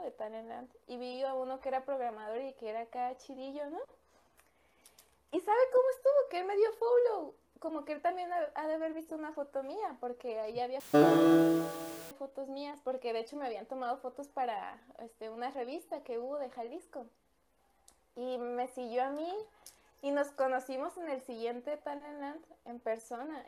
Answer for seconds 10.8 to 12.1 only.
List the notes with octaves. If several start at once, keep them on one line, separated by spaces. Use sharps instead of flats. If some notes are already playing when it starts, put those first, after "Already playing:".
D3
E3